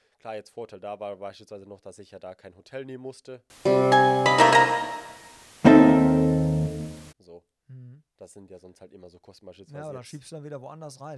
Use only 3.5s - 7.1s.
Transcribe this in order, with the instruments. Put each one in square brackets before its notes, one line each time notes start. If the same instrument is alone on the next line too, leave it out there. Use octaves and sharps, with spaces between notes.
[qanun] C3 G3
[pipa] G#5
[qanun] D#5 F5 D6 [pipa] B5
[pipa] A3 A#3 E4
[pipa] A#3 A#5 [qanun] D#5
[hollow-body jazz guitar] D#2 A#3 C4 D#4 A4 E5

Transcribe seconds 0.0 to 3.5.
Klar, jetzt Vorteil da war beispielsweise noch, dass ich ja da kein Hotel nehmen musste.